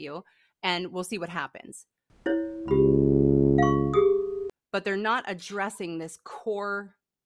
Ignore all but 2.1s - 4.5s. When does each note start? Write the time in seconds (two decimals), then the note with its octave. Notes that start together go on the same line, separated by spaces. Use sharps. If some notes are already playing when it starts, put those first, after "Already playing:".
2.26 E4 C5 C#5
2.68 C#2 G4 B5
3.58 F5 C#6
3.94 G4 G#4 D#6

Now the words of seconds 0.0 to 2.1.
you, and we'll see what happens.